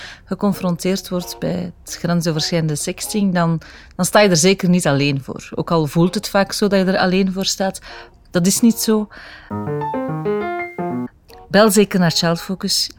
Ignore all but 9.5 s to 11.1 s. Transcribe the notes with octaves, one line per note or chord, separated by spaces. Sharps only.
G#2
D3
A5
C4
D#3
G#3
F4
C7
F3
B2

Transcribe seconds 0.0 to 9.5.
geconfronteerd wordt bij het grensoverschrijdende sexting, dan, dan sta je er zeker niet alleen voor. Ook al voelt het vaak zo dat je er alleen voor staat. Dat is niet zo.